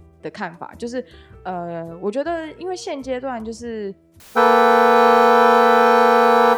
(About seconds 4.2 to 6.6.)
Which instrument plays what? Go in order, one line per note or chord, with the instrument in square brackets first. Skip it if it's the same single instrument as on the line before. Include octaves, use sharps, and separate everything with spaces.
[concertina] A#3 A4 B4 G5